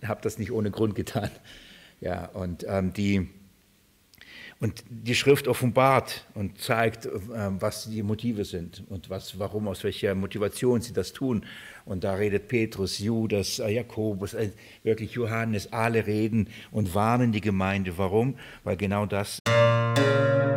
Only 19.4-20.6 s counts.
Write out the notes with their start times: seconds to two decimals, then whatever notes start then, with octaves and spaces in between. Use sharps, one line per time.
19.46 A#2
19.96 C#3